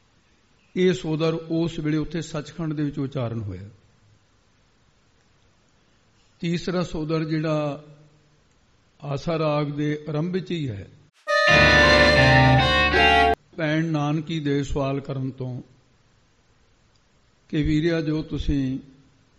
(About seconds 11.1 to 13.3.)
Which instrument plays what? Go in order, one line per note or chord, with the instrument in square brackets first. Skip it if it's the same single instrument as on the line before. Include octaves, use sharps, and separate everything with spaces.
[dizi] D5 [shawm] D#5
[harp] G#1 D2 [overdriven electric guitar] B3 F4
[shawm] C5 [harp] C6
[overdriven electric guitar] C3
[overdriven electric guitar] F#4 [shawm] C5
[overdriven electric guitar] C#4 [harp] F#4 A4 F5 [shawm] G5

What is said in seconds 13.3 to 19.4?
ਭੈਣ ਨਾਨਕੀ ਦੇ ਸਵਾਲ ਕਰਨ ਤੋਂ ਕਿ ਵੀਰਿਆ, ਜੋ ਤੁਸੀਂ